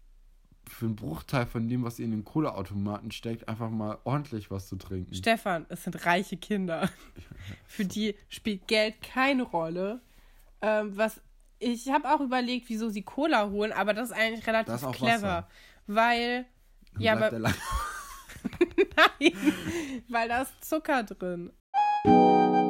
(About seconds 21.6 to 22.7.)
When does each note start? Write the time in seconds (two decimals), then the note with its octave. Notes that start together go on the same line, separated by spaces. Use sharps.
21.74 G5
21.78 G#5
22.05 F#3 B3 D#4 G#4 G5
22.52 G5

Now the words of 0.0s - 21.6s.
für einen Bruchteil von dem, was ihr in den Kohleautomaten steckt, einfach mal ordentlich was zu trinken. Stefan, es sind reiche Kinder. Für die spielt Geld keine Rolle. Ähm, was ich habe auch überlegt, wieso sie Cola holen, aber das ist eigentlich relativ clever, Wasser. weil Dann ja, aber nein, weil da ist Zucker drin